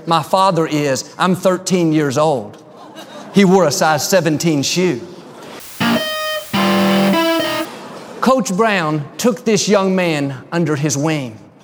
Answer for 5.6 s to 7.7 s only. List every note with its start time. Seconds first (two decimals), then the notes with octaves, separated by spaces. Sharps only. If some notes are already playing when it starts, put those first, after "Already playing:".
5.81 F3 A#3
5.96 D#5
6.54 G3 F4
7.13 E4
7.40 E4 D#5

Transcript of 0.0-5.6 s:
My father is. I'm 13 years old. He wore a size 17 shoe.